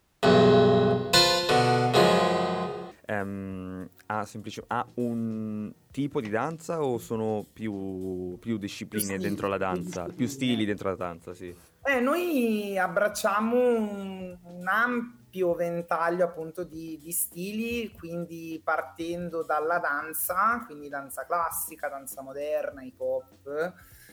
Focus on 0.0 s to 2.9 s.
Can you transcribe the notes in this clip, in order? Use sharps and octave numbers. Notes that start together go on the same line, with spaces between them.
B1 E2 G2
F4 B4 C5 A5
B2 D3
C#2 F#2 F3 G#3